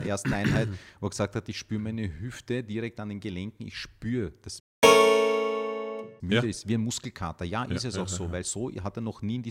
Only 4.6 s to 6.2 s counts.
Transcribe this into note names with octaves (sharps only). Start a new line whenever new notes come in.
A3 C#4 A#4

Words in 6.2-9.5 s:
müde ja. ist wie ein Muskelkater. Ja, ist ja, es auch ja, so, weil so hat er noch nie in die